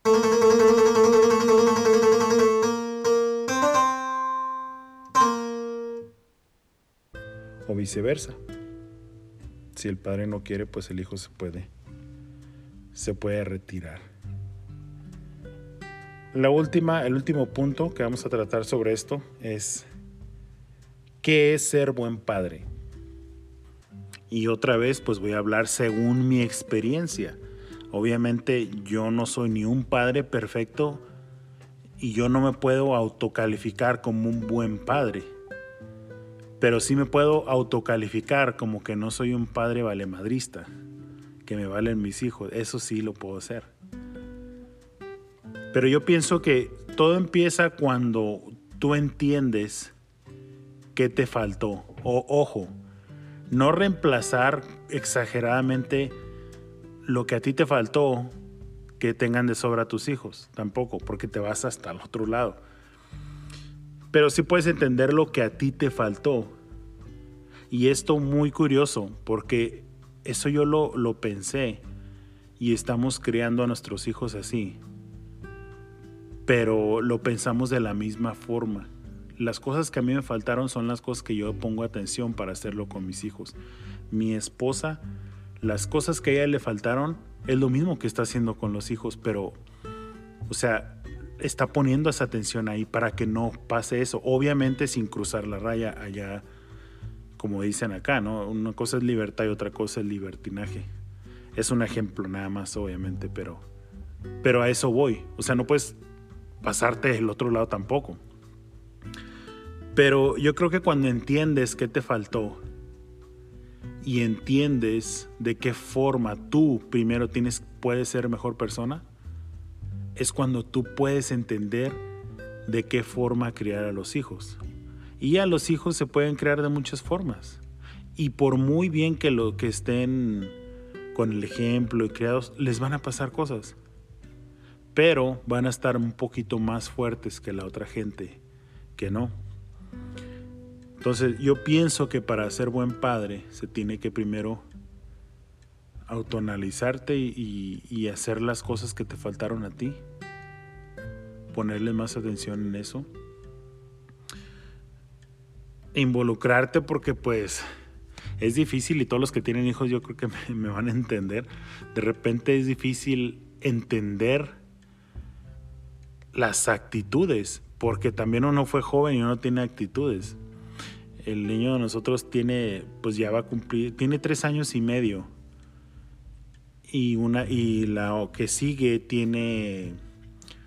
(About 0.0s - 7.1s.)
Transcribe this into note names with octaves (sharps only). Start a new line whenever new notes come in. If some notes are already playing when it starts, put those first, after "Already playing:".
A3
A#3
A3
A#3
A3
A#3
A3
A#3
A3
A#3
A3
A#3
A3
A#3
A3
A#3
A3
A#3
A3
A#3
A3
A#3
A3
A#3
A3
A#3
A3
A#3
A#3
C4
D4
C4
C4
A#3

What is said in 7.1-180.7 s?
O viceversa. Si el padre no quiere, pues el hijo se puede se puede retirar. La última, el último punto que vamos a tratar sobre esto es ¿qué es ser buen padre? Y otra vez, pues voy a hablar según mi experiencia. Obviamente yo no soy ni un padre perfecto y yo no me puedo autocalificar como un buen padre. Pero sí me puedo autocalificar como que no soy un padre valemadrista, que me valen mis hijos. Eso sí lo puedo hacer. Pero yo pienso que todo empieza cuando tú entiendes qué te faltó. O ojo, no reemplazar exageradamente lo que a ti te faltó que tengan de sobra tus hijos, tampoco, porque te vas hasta el otro lado. Pero sí puedes entender lo que a ti te faltó. Y esto muy curioso, porque eso yo lo, lo pensé y estamos criando a nuestros hijos así. Pero lo pensamos de la misma forma. Las cosas que a mí me faltaron son las cosas que yo pongo atención para hacerlo con mis hijos. Mi esposa las cosas que a ella le faltaron es lo mismo que está haciendo con los hijos, pero, o sea, está poniendo esa atención ahí para que no pase eso. Obviamente sin cruzar la raya allá, como dicen acá, ¿no? Una cosa es libertad y otra cosa es libertinaje. Es un ejemplo nada más, obviamente, pero, pero a eso voy. O sea, no puedes pasarte del otro lado tampoco. Pero yo creo que cuando entiendes qué te faltó, y entiendes de qué forma tú primero tienes, puedes ser mejor persona, es cuando tú puedes entender de qué forma criar a los hijos. Y a los hijos se pueden crear de muchas formas. Y por muy bien que lo que estén con el ejemplo y criados, les van a pasar cosas. Pero van a estar un poquito más fuertes que la otra gente que no. Entonces yo pienso que para ser buen padre se tiene que primero autoanalizarte y, hacer las cosas que te faltaron a ti. Ponerle más atención en eso. Involucrarte porque pues es difícil y todos los que tienen hijos yo creo que me, me van a entender. De repente es difícil entender las actitudes porque también uno fue joven y uno tiene actitudes el niño de nosotros tiene, pues ya va a cumplir, tiene tres años y medio. Y, una, y la que sigue tiene